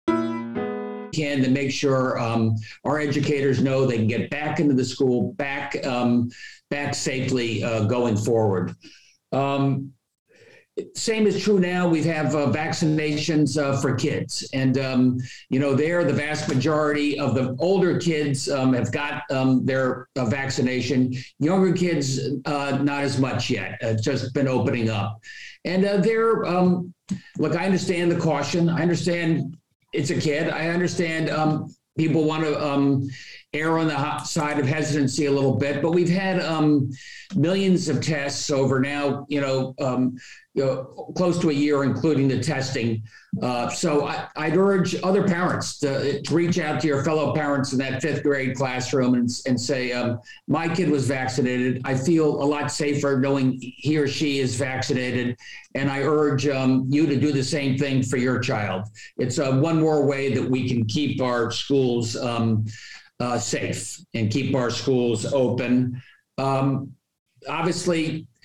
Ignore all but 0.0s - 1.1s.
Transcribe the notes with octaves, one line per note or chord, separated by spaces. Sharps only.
A#2 E4
G#3 B3